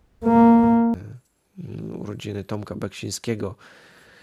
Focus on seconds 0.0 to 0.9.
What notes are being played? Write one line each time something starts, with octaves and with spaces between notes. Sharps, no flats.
A#3